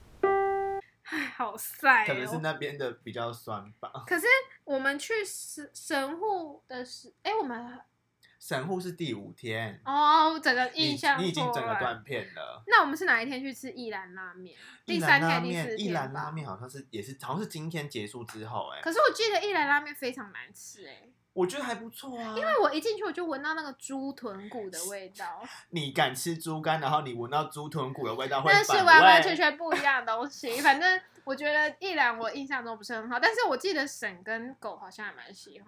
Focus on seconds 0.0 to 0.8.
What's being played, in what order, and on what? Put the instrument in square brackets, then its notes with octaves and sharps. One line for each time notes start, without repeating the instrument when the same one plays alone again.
[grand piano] G4